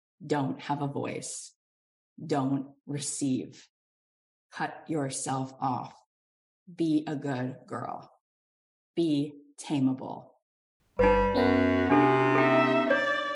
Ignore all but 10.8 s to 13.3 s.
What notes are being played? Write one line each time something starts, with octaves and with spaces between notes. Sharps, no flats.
G1 G3 D#4 B4
F#2 B3 C#4 F#4 F#5
C3 D4 A4
D#4 A4 E5 G5
C#5 D5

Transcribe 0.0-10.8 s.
Don't have a voice. Don't receive cut yourself off. Be a good girl. Be tameable.